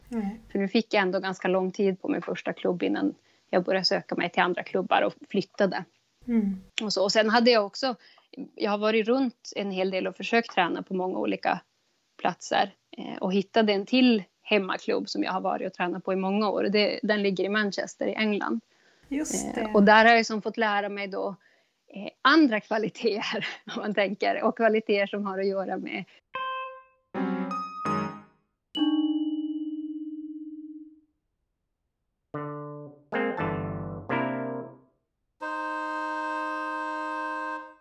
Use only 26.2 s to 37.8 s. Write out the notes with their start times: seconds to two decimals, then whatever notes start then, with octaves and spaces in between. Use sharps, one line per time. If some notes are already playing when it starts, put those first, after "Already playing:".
26.35 C5
27.14 F#3 G3 C4 C#4
27.51 D#6
27.85 F#2 D#3 G#3 D#6
28.75 D4 D#4 F#7
32.34 D3
33.12 G#3 A#3 C4
33.37 G1 D3 E3 A5
34.09 C3 A#3 D4 E4 A#4
35.41 D#4 C5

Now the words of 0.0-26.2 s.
Mm. För nu fick jag ändå ganska lång tid på min första klubb innan jag började söka mig till andra klubbar och flyttade. Mm. Och, så. och sen hade jag också, jag har varit runt en hel del och försökt träna på många olika platser eh, och hittade en till hemmaklubb som jag har varit och tränat på i många år. Det, den ligger i Manchester i England. Just eh, och där har jag som fått lära mig då eh, andra kvaliteter, om man tänker, och kvaliteter som har att göra med,